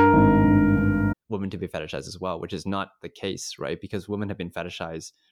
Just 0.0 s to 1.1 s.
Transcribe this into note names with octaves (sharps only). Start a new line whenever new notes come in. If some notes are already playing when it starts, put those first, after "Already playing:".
Already playing: G2 A#4
G#1
G2
G2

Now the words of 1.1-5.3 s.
women to be fetishized as well, which is not the case, right? Because women have been fetishized